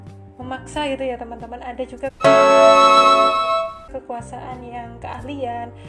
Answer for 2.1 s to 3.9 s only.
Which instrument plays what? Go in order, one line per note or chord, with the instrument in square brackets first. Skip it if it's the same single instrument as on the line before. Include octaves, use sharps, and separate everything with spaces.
[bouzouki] F#3 A3 C#4 [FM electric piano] E5 [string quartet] C#6 E6